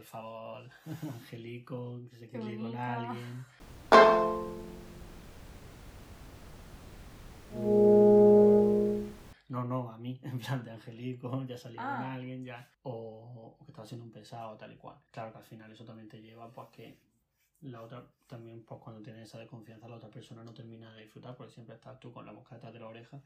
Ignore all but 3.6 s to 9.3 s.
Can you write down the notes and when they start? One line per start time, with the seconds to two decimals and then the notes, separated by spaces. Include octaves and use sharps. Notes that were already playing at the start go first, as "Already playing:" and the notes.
3.92 F3 A3 C5
7.51 A#2 G#3